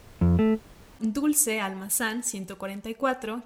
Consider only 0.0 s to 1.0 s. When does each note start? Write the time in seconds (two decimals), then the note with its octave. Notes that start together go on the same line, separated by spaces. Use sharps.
0.21 F2
0.39 A3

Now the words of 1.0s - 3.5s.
Dulce Almazán 144,